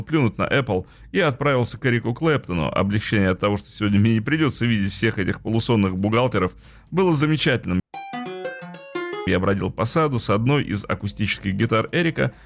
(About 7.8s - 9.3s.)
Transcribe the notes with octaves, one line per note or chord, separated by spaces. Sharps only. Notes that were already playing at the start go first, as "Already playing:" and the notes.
G5
B3
F#3
C5
F3
C#5
F4
G#4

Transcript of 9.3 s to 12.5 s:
Я бродил по саду с одной из акустических гитар Эрика